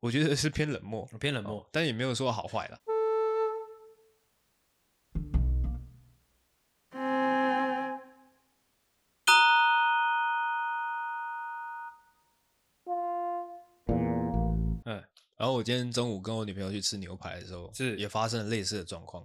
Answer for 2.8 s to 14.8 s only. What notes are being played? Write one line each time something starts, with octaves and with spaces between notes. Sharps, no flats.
A4
D3
B1
A#3
C4 G#5
A#5 D#6 F#6 D#7 G7
F4
E2 A#2 A#3
A1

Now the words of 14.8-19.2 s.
嗯。然后我今天中午跟我女朋友去吃牛排的时候，是也发生了类似的状况。